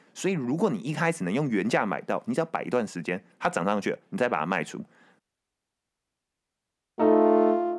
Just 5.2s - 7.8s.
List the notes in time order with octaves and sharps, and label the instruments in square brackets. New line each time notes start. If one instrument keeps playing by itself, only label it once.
[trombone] A3 [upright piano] D#4 A4 [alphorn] F4